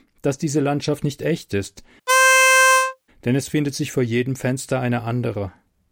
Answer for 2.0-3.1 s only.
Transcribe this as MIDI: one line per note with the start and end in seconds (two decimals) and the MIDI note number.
2.09 2.87 72